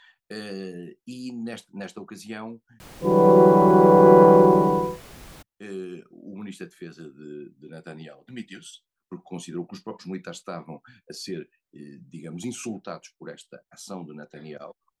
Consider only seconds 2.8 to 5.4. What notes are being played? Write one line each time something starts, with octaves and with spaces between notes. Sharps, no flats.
D3 E3 F#3 G3 F#4 B4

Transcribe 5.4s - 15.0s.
uh, o Ministro da Defesa de, de Netanyahu demitiu-se, porque considerou que os próprios militares estavam a ser, eh, digamos, insultados por esta ação de Netanyahu.